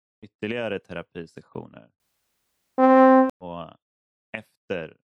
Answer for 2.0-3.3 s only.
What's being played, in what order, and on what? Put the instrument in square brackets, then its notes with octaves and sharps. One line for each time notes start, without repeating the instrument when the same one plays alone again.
[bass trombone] C4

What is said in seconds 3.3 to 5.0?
och efter